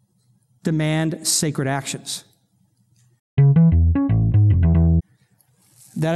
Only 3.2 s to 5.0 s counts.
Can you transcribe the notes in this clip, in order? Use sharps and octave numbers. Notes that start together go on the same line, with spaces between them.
C#3
E3
E2
C#4
A1
G#2
F1
E2
E2